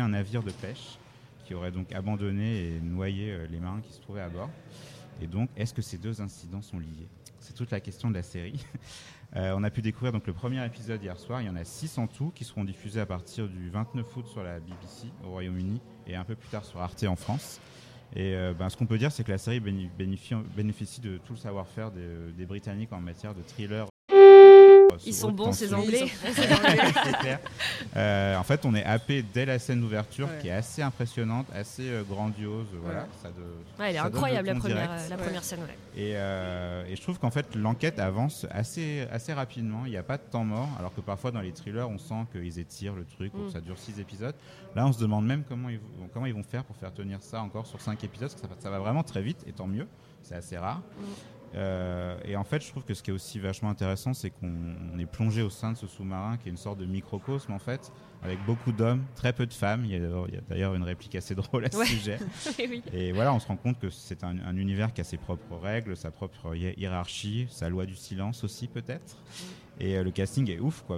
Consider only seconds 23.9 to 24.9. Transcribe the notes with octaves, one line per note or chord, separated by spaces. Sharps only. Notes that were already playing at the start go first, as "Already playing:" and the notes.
G4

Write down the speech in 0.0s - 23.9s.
un navire de pêche qui aurait donc abandonné et noyé euh, les marins qui se trouvaient à bord. Et donc, est-ce que ces deux incidents sont liés? C'est toute la question de la série. Euh, on a pu découvrir donc le premier épisode hier soir. Il y en a six en tout qui seront diffusés à partir du 29 août sur la BBC au Royaume-Uni et un peu plus tard sur Arte en France. Et euh, ben, ce qu'on peut dire, c'est que la série bénéficie, bénéficie de tout le savoir-faire des, des Britanniques en matière de thriller.